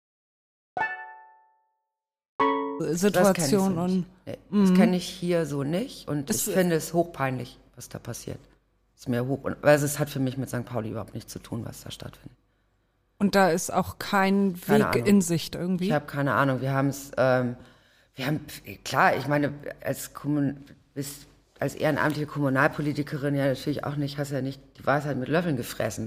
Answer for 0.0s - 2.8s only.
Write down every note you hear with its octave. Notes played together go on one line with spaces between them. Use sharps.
F#5 A5
C#4 A4 A#5 B5 C#6